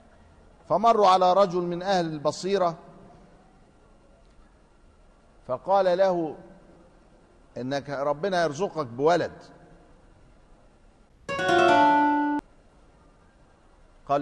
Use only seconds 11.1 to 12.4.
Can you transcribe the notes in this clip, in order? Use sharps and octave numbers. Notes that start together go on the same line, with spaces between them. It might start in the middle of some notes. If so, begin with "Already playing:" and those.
C#5
F#4
F4
E5
D4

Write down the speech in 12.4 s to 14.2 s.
قال